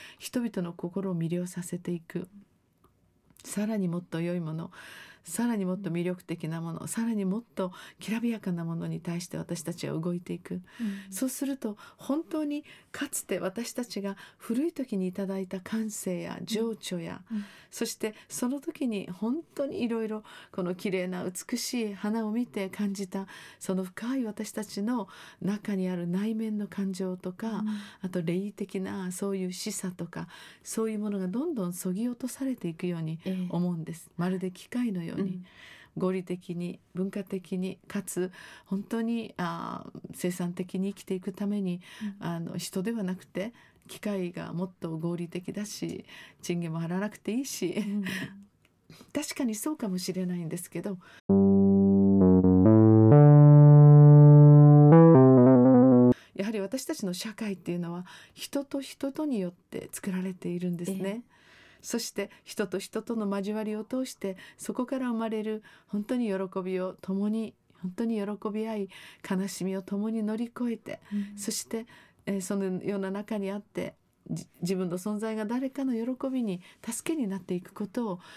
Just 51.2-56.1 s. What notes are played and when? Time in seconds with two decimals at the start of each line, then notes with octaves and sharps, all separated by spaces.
51.29 G2
52.21 F#2
52.43 F#2
52.65 A2
53.11 D3
54.92 E3
55.15 C3
55.37 B2
55.46 C3
55.55 B2
55.65 C3
55.74 B2
55.83 C3
55.92 B2